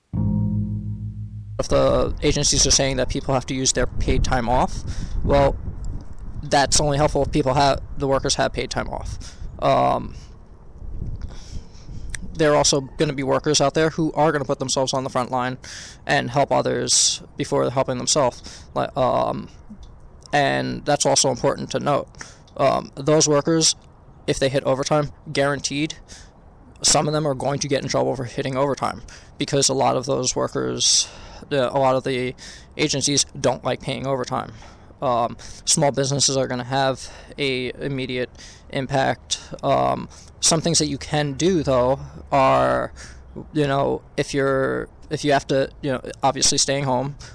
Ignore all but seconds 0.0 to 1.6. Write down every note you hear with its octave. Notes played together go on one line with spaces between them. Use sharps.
A1 G#2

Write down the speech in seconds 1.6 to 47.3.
of the agencies are saying that people have to use their paid time off. Well, that's only helpful if people have the workers have paid time off. Um, there are also going to be workers out there who are going to put themselves on the front line and help others before helping themselves. Um, and that's also important to note. Um, those workers, if they hit overtime, guaranteed, some of them are going to get in trouble for hitting overtime because a lot of those workers, a lot of the agencies don't like paying overtime. Um, small businesses are going to have a immediate impact. Um, some things that you can do though are, you know, if you're if you have to, you know, obviously staying home.